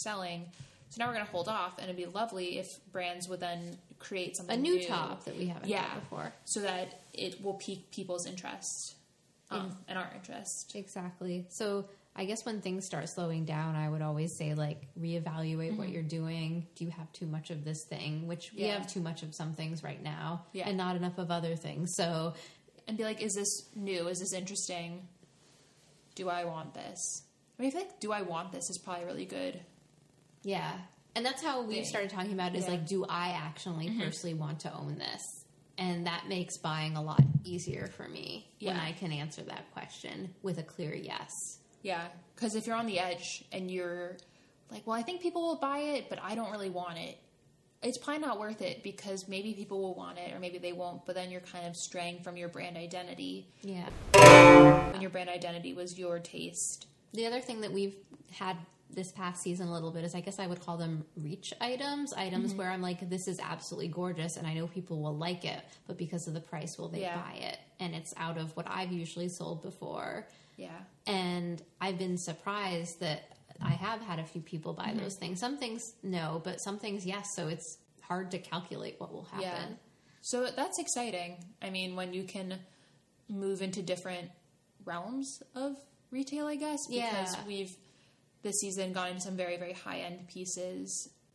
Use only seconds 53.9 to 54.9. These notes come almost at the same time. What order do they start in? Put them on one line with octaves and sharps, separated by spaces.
G3 E3 D3 F3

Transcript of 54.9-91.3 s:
when your brand identity was your taste. The other thing that we've had this past season a little bit is I guess I would call them reach items, items Mm-hmm. where I'm like, this is absolutely gorgeous and I know people will like it, but because of the price, will they Yeah. buy it? And it's out of what I've usually sold before. Yeah. And I've been surprised that I have had a few people buy Mm-hmm. those things. Some things, no, but some things, yes. So it's hard to calculate what will happen. Yeah. So that's exciting. I mean, when you can move into different realms of retail, I guess, because Yeah. we've this season gone into some very, very high end pieces,